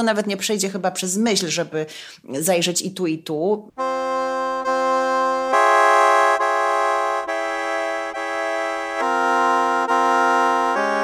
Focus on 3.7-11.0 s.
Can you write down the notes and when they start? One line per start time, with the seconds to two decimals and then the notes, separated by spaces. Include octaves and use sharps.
3.78 C4 F4 C5
4.64 C4 F4 C5
5.52 F4 G#4 C#5 E5 G5
6.39 F4 G#4 C#5 E5 G5
7.27 E4 G#4 C#5 E5 G5
8.13 E4 G#4 C#5 E5 G5
9.00 C4 F4 A#4
9.88 C4 F4 A#4
10.75 G#3 C#4 G4 C#5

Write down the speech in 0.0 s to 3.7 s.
nawet nie przejdzie chyba przez myśl, żeby zajrzeć i tu, i tu.